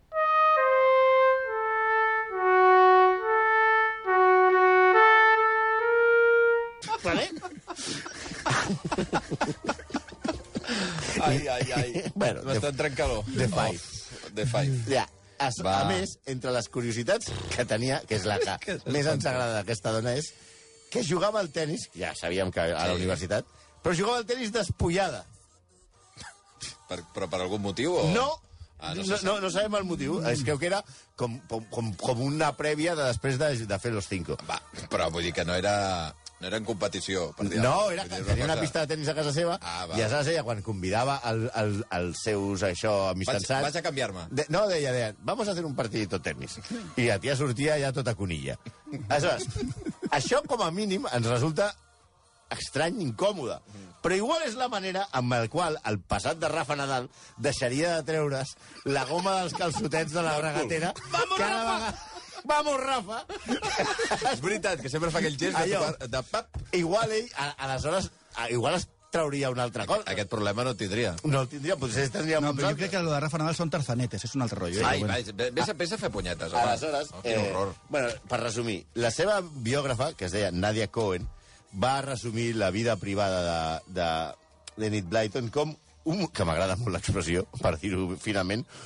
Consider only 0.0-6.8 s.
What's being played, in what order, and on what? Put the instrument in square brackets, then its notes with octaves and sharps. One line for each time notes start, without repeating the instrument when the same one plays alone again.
[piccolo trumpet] D#5
C5
A4
F#4
A4
F#4
F#4
A4
A4
A#4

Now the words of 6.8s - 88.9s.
Vale? Ai, ai, ai. Bueno, entrant calor. de five. Oh, de five. Ja. Va. a més, entre les curiositats que tenia, que és la que més ens agrada d'aquesta dona, és que jugava al tennis, ja sabíem que a la Sí. universitat, però jugava al tennis despullada. Per, però per algun motiu? O... No, Ah, no, no, no, no sabem el motiu. Es creu que era com, com, com, com una prèvia de després de, de fer los cinco. Va, però vull dir que no era, no era en competició. Per dir No, era, dir, tenia una cosa- pista de tennis a casa seva Ah, va. i aleshores ella, quan convidava el, el, els seus això, Vaig, amistançats... vaig a canviar-me. De, no, deia, deia, vamos a hacer un partidito tenis. I la tia sortia ja tota conilla. Aleshores, això com a mínim ens resulta estrany, incòmode. Però igual és la manera amb la qual el passat de Rafa Nadal deixaria de treure's la goma dels calçotets de la regatera. Vamos, cada Rafa! vegada- Vamos, Rafa! És veritat, que sempre fa aquell gest de, Allò. tocar, de pap. Igual ell, a, aleshores, a, igual es trauria una altra cosa. Aquest problema no el tindria. No el tindria, potser tindria No, però jo crec que lo de Rafa Nadal són tarzanetes, és un altre rotllo. eh? Ai, Bueno. vés a, vés a fer punyetes, home. Aleshores, Oh, quin horror. bueno, per resumir, la seva biògrafa, que es deia Nadia Cohen, va resumir la vida privada de, de, de Blyton com un, que m'agrada molt l'expressió, per dir-ho finament,